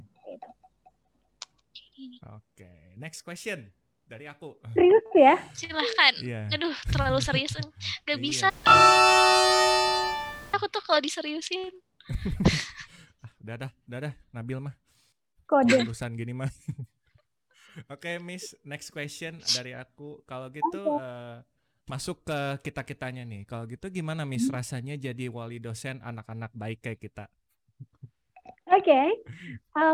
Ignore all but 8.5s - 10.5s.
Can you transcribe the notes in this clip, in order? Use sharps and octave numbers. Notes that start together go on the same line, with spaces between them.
F#4 D5 D#5 A5 E6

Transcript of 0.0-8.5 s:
seperti itu. Oke, okay. next question dari aku. Serius ya? Silahkan. Yeah. Aduh, terlalu serius. Gak bisa